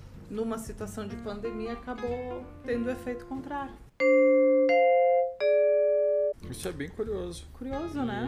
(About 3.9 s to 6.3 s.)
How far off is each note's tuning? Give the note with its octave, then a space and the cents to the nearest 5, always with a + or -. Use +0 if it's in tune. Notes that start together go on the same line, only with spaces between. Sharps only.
D4 -25 C5 +0
C5 -5 F5 +0
G#4 +15 D5 +0